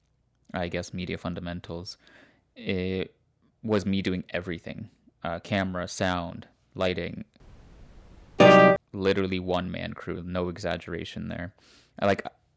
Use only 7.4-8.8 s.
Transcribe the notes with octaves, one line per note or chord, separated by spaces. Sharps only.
C2 F#3 D#4 G4 D5